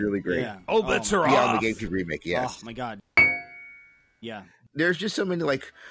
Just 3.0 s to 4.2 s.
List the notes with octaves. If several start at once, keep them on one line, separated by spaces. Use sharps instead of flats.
C#7